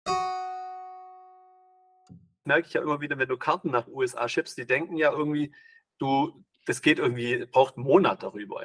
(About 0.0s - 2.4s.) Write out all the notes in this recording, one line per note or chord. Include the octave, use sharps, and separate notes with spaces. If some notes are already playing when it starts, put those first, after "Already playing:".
F#4 D#5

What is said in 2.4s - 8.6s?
merke ich ja immer wieder, wenn du Karten nach USA schippst, die denken ja irgendwie, du, das geht irgendwie, braucht einen Monat darüber,